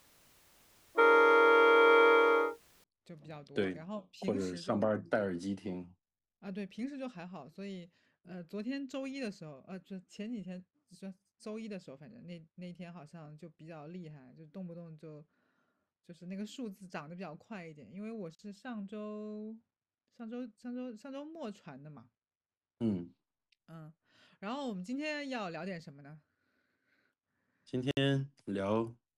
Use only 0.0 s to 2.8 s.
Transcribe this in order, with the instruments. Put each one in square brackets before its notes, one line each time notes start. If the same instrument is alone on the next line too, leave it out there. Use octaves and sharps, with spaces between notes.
[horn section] D4 E4 G#4 A#4 B4 C#5